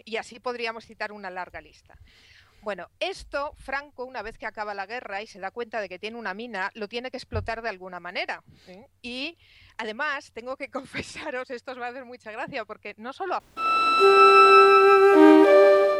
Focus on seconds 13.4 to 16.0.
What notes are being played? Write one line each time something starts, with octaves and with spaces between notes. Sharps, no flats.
E6
G4
D#4
D5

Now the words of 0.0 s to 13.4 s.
Y así podríamos citar una larga lista. Bueno, esto Franco, una vez que acaba la guerra y se da cuenta de que tiene una mina, lo tiene que explotar de alguna manera. Y además, tengo que confesaros, esto os va a hacer mucha gracia, porque no solo a